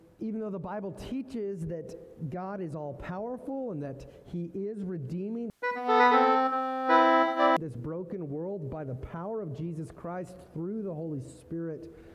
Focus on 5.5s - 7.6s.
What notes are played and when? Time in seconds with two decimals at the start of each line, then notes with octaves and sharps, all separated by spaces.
5.63 B4
5.75 B3
5.88 A4
5.99 B4
6.11 C4 A4
6.51 C4
6.89 E4 B4
7.26 C4
7.39 D5